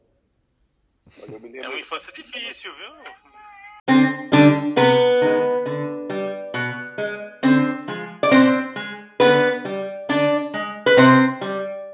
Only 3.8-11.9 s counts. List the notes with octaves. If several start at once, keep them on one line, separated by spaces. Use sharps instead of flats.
D3 C4
D3 G3 D4
C3 B3 B4
D#3 G#3
D3
G3
B2
G#3
D3 C4 C5
F3 G#3
D5
B2 C4 C5
G#3
D3 B3 B4
G3
D3 D4 D5
G#3
B4
C3 C4 C5
G3